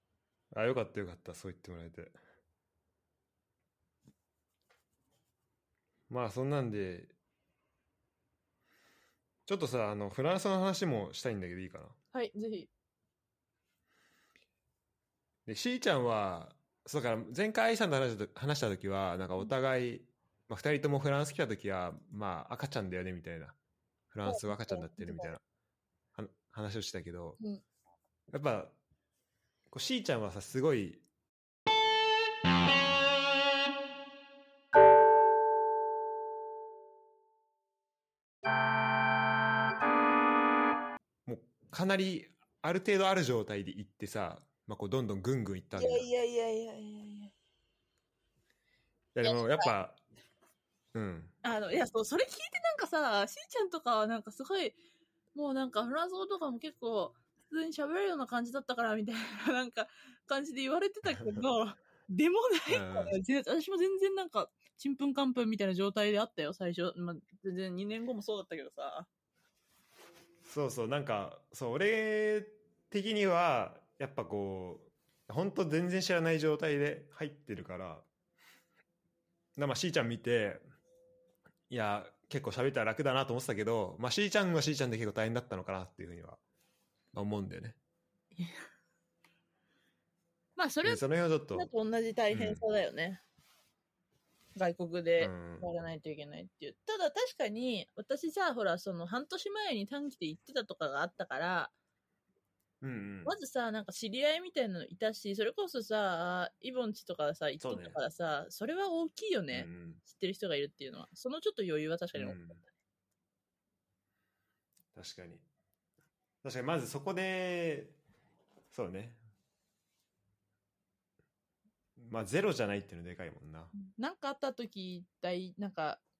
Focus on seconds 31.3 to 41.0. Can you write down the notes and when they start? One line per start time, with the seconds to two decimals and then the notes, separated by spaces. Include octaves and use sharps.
31.67 A4
32.44 F2
32.67 C#4
34.73 G4 A4 D5 A5 F#6 G6
38.44 C3 A3 G5 G6
39.81 A#3 B3 D4 G#4 D5 G#5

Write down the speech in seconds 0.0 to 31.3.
あ、よかったよかった、そう言ってもらえて。まあ、そんなんで、ちょっとさ、あの、フランスの話もしたいんだけどいいかな。はい、ぜひ。で、しーちゃんは、そうだから、前回愛さんと話した時は、なんかお互い、まあ、二人ともフランス来た時は、まあ、赤ちゃんだよね、みたいな。フランスは赤ちゃんだってるみたいな、は話をしたけど、うんやっぱ、こうしーちゃんはさ、すごい、